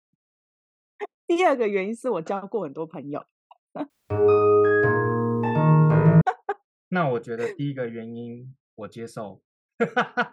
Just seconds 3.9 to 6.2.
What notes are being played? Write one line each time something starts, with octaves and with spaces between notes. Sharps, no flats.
G#2
D#6
G#6
A#2
A5
D#3
A1
E3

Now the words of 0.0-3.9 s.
第二个原因是我交过很多朋友。